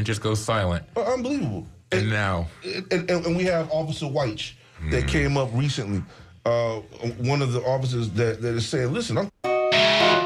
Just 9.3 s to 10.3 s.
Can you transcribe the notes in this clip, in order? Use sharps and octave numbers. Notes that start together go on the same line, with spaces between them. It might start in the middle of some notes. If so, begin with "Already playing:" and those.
F#4 D#5
G#2 C#3 E5
E3 F4 F#4 D#5